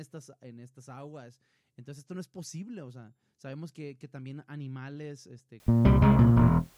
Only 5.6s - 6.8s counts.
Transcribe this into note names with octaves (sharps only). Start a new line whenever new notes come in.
A#2
C2 G3
C2 G#3
A#2
E1